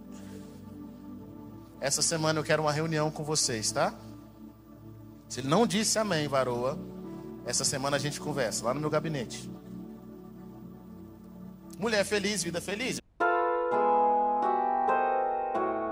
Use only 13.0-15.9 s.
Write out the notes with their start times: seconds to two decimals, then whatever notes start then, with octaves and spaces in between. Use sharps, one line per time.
13.20 F4 A4 B4 F5
13.71 G#3 B3 G#4 E5
14.42 F#4 G4 E5
14.87 A4 A#4 C5 D#5
15.54 A2 F#4 C#5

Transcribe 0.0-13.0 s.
essa semana eu quero uma reunião com vocês, tá? Se ele não disse amém, varoa, essa semana a gente conversa lá no meu gabinete. Mulher feliz, vida feliz.